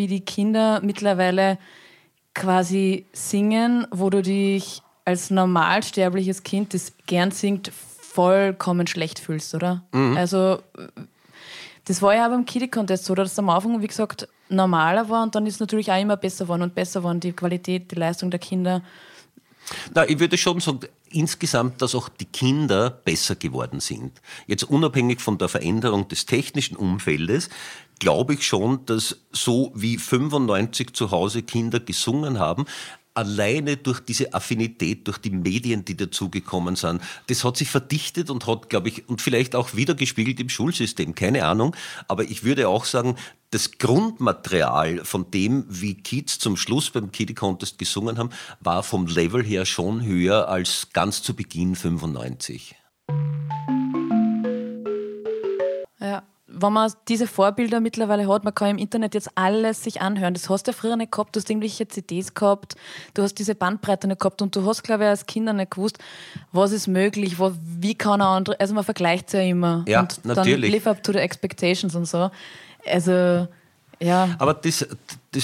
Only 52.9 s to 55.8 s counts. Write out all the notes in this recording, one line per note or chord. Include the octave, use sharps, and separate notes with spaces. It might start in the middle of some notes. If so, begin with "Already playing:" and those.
D3
A5
C4
E4
A3
B4
G#4
A4
G4
C#5